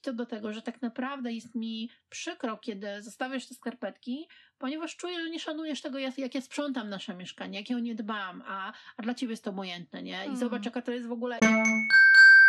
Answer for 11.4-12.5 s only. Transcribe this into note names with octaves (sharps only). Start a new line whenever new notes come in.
A3 C#7
C#7
G6
G6